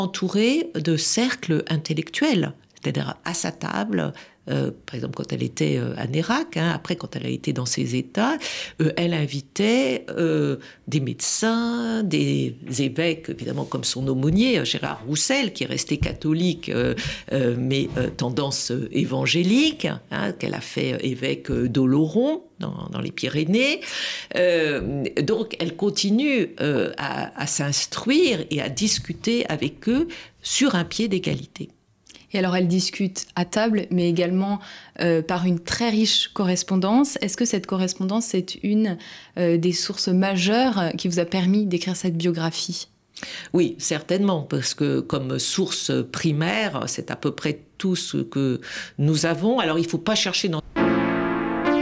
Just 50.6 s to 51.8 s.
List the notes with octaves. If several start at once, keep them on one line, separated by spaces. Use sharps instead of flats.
A#2 F3 A3 C#4 E4
D4 F4